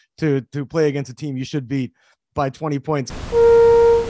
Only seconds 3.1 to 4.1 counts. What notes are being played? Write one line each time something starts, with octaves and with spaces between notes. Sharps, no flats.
A#4